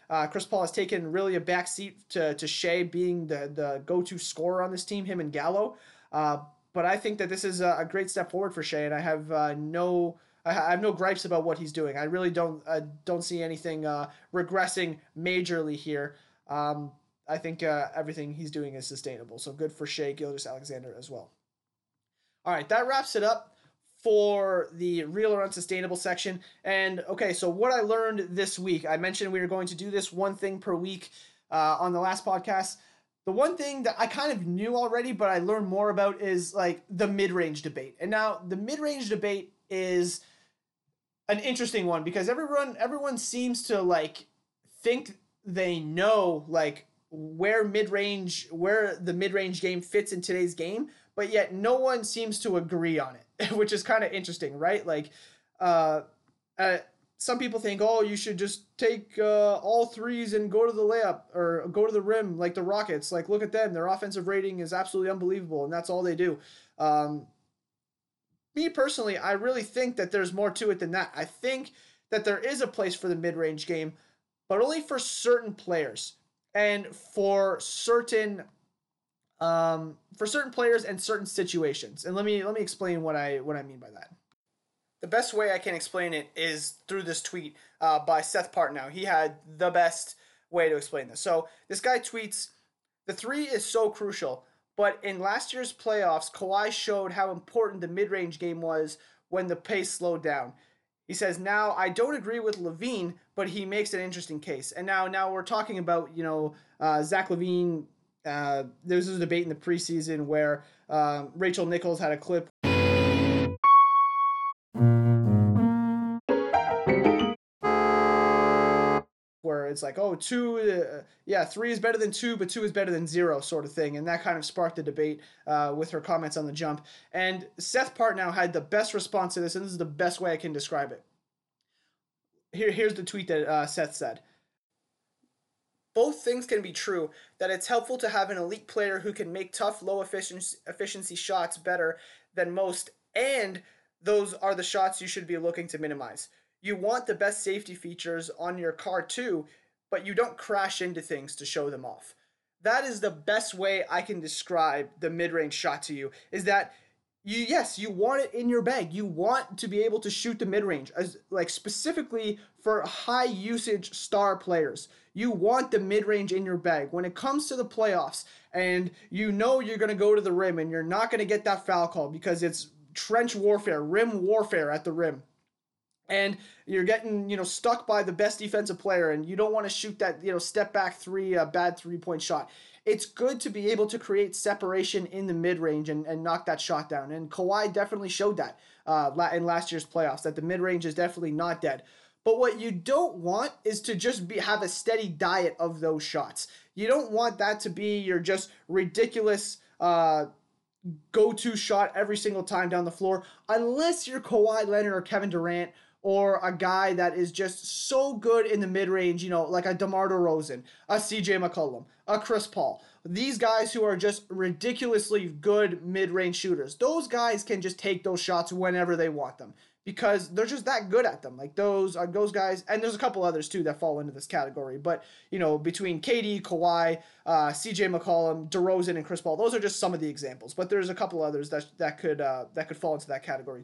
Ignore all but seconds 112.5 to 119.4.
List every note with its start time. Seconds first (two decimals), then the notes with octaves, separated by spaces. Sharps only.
112.64 A1 F#2 C3 C#4 B4
113.64 C#6
114.76 A#2
115.24 G#2
115.59 A#3
116.29 C#4 G#4 A#4 B4
116.53 E5 F5 G5 A#5
116.67 A#4 E5 G5
116.86 C#2 F#3 G3 C4 B6 C#7
117.04 G#3 D#4 F4 A4 G5 D7
117.19 G#3 A#3 D#6 F#7
117.63 D2 D3 G#4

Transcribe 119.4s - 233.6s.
where it's like, oh, two, uh, yeah, three is better than two, but two is better than zero, sort of thing. And that kind of sparked the debate uh, with her comments on the jump. And Seth Partnow had the best response to this, and this is the best way I can describe it. Here, here's the tweet that uh, Seth said both things can be true that it's helpful to have an elite player who can make tough low efficiency efficiency shots better than most and those are the shots you should be looking to minimize. You want the best safety features on your car too but you don't crash into things to show them off. That is the best way i can describe the mid-range shot to you is that you yes you want it in your bag. You want to be able to shoot the mid-range as like specifically for high usage star players. You want the mid-range in your bag. When it comes to the playoffs and you know you're going to go to the rim and you're not going to get that foul call because it's trench warfare rim warfare at the rim and you're getting you know stuck by the best defensive player and you don't want to shoot that you know step back three uh, bad three point shot it's good to be able to create separation in the mid range and, and knock that shot down. And Kawhi definitely showed that uh, in last year's playoffs, that the mid range is definitely not dead. But what you don't want is to just be have a steady diet of those shots. You don't want that to be your just ridiculous uh, go-to shot every single time down the floor, unless you're Kawhi Leonard or Kevin Durant or a guy that is just so good in the mid range, you know, like a DeMar DeRozan, a CJ McCollum, a Chris Paul. These guys who are just ridiculously good mid range shooters, those guys can just take those shots whenever they want them because they're just that good at them. Like those are those guys, and there's a couple others too that fall into this category. But you know, between KD, Kawhi, uh, C.J. McCollum, DeRozan, and Chris Paul, those are just some of the examples. But there's a couple others that that could uh, that could fall into that category